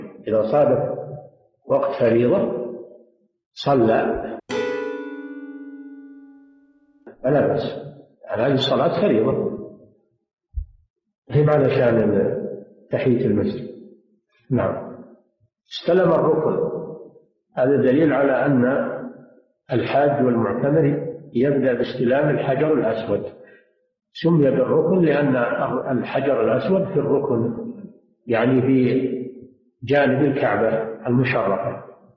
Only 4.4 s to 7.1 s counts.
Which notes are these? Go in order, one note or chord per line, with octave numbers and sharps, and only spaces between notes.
B3 C#4 D4 G#4 A4 B4